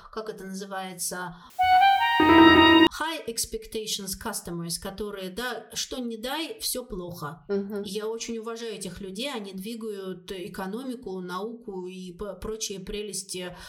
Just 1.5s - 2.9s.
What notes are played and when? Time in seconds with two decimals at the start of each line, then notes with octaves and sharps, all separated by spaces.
1.59 F#5
1.80 G5
2.00 A#5
2.20 D#4
2.29 E4
2.38 D#4
2.47 E4
2.55 D#4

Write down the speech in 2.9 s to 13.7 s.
high expectations customers, которые, да, что не дай, все плохо. Угу. Я очень уважаю этих людей, они двигают экономику, науку и прочие прелести